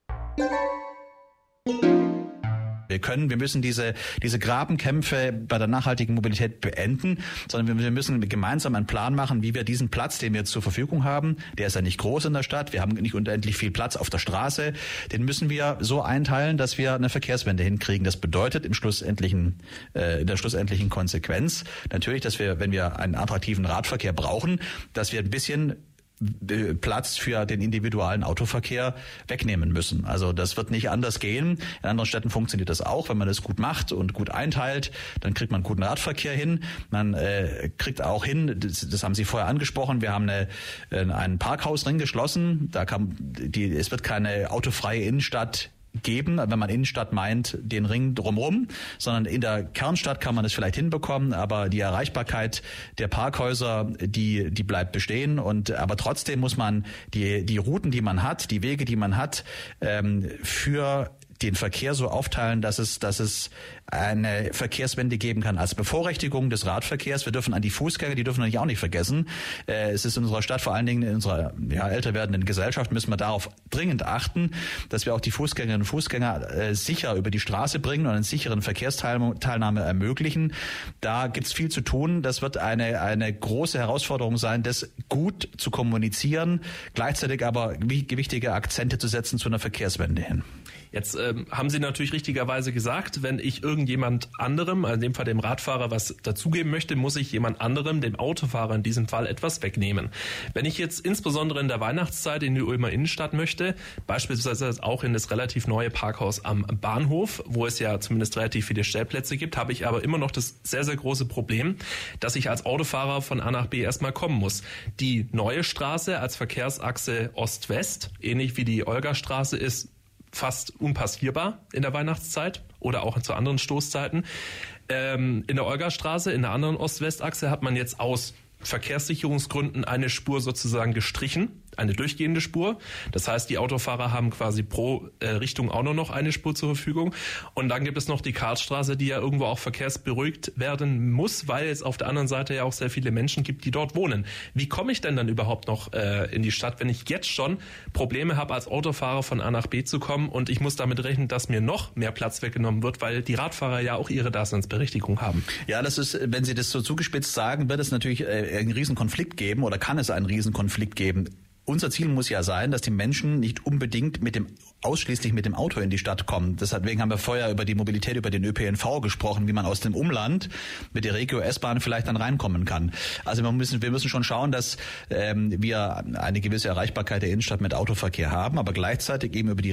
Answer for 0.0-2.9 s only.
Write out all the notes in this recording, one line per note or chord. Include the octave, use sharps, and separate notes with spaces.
A#1
D4 C5 G5
C#5 A5 B5 C#7
B3 A#4 E7
F3 G3 A#3 C#4 D#4 F4
A2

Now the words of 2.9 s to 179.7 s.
Wir können, wir müssen diese diese Grabenkämpfe bei der nachhaltigen Mobilität beenden, sondern wir müssen gemeinsam einen Plan machen, wie wir diesen Platz, den wir zur Verfügung haben, der ist ja nicht groß in der Stadt, wir haben nicht unendlich viel Platz auf der Straße, den müssen wir so einteilen, dass wir eine Verkehrswende hinkriegen. Das bedeutet im schlussendlichen, äh, in der schlussendlichen Konsequenz natürlich, dass wir, wenn wir einen attraktiven Radverkehr brauchen, dass wir ein bisschen Platz für den individuellen Autoverkehr wegnehmen müssen. Also das wird nicht anders gehen. In anderen Städten funktioniert das auch, wenn man das gut macht und gut einteilt, dann kriegt man guten Radverkehr hin. Man äh, kriegt auch hin, das, das, haben Sie vorher angesprochen, wir haben eine, äh, einen Parkhausring geschlossen. Da kann die, es wird keine autofreie Innenstadt geben, wenn man Innenstadt meint, den Ring drumherum, sondern in der Kernstadt kann man es vielleicht hinbekommen, aber die Erreichbarkeit der Parkhäuser, die, die bleibt bestehen. Und aber trotzdem muss man die, die Routen, die man hat, die Wege, die man hat, ähm, für den Verkehr so aufteilen, dass es, dass es eine Verkehrswende geben kann als Bevorrechtigung des Radverkehrs. Wir dürfen an die Fußgänger, die dürfen wir auch nicht vergessen. Äh, es ist in unserer Stadt, vor allen Dingen in unserer ja, älter werdenden Gesellschaft, müssen wir darauf dringend achten, dass wir auch die Fußgängerinnen und Fußgänger äh, sicher über die Straße bringen und einen sicheren Verkehrsteilnahme ermöglichen. Da gibt's viel zu tun. Das wird eine, eine große Herausforderung sein, das gut zu kommunizieren, gleichzeitig aber wichtige Akzente zu setzen zu einer Verkehrswende hin. Jetzt ähm, haben Sie natürlich richtigerweise gesagt, wenn ich irgendjemand anderem, also in dem Fall dem Radfahrer, was dazugeben möchte, muss ich jemand anderem, dem Autofahrer in diesem Fall, etwas wegnehmen. Wenn ich jetzt insbesondere in der Weihnachtszeit in die Ulmer Innenstadt möchte, beispielsweise auch in das relativ neue Parkhaus am Bahnhof, wo es ja zumindest relativ viele Stellplätze gibt, habe ich aber immer noch das sehr, sehr große Problem, dass ich als Autofahrer von A nach B erstmal kommen muss. Die neue Straße als Verkehrsachse Ost-West, ähnlich wie die Olga-Straße ist, fast unpassierbar in der Weihnachtszeit oder auch zu anderen Stoßzeiten. Ähm, in der Olgastraße, in der anderen Ost-West-Achse hat man jetzt aus Verkehrssicherungsgründen eine Spur sozusagen gestrichen, eine durchgehende Spur. Das heißt, die Autofahrer haben quasi pro äh, Richtung auch nur noch eine Spur zur Verfügung. Und dann gibt es noch die Karlstraße, die ja irgendwo auch verkehrsberuhigt werden muss, weil es auf der anderen Seite ja auch sehr viele Menschen gibt, die dort wohnen. Wie komme ich denn dann überhaupt noch äh, in die Stadt, wenn ich jetzt schon Probleme habe, als Autofahrer von A nach B zu kommen und ich muss damit rechnen, dass mir noch mehr Platz weggenommen wird, weil die Radfahrer ja auch ihre Daseinsberechtigung haben? Ja, das ist, wenn Sie das so zugespitzt sagen, wird es natürlich äh, einen Riesenkonflikt geben oder kann es einen Riesenkonflikt geben. Unser Ziel muss ja sein, dass die Menschen nicht unbedingt mit dem ausschließlich mit dem Auto in die Stadt kommen. Deswegen haben wir vorher über die Mobilität, über den ÖPNV gesprochen, wie man aus dem Umland mit der Regio S-Bahn vielleicht dann reinkommen kann. Also wir müssen, wir müssen schon schauen, dass ähm, wir eine gewisse Erreichbarkeit der Innenstadt mit Autoverkehr haben, aber gleichzeitig eben über die